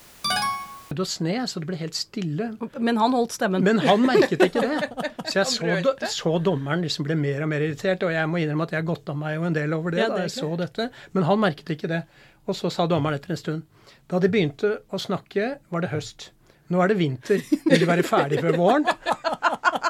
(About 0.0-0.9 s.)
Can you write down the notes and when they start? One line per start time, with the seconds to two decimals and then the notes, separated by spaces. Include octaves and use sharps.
0.25 D6
0.30 F#5
0.36 G#5
0.42 C#6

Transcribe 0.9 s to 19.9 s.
det å sne, så det ble helt stille. Men han holdt stemmen? Men han merket ikke det. Så jeg så, så dommeren liksom ble mer og mer irritert, og jeg må innrømme at jeg godta meg jo en del over det da jeg så dette. Men han merket ikke det. Og så sa dommeren etter en stund Da de begynte å snakke, var det høst. Nå er det vinter. Vil du være ferdig før våren?